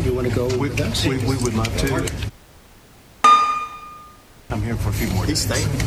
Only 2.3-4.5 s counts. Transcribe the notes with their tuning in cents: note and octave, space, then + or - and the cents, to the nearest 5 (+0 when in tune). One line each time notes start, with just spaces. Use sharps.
D#6 -40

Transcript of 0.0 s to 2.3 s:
Do you want to go we, with us? We, we would love to.